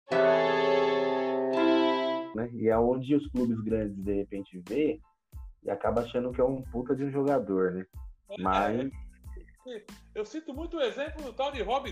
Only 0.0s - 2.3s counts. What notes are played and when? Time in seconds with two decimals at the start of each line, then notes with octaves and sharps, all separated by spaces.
0.11 E2 C3 B3 G#4 A4 C#5 E5
1.53 E4 F4 A5